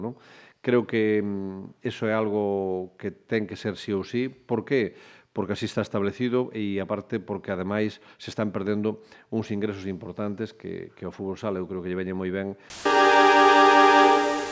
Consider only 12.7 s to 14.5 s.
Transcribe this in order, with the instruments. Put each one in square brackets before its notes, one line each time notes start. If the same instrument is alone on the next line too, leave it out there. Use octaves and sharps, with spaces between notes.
[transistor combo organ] D4 G4 G#4 A#4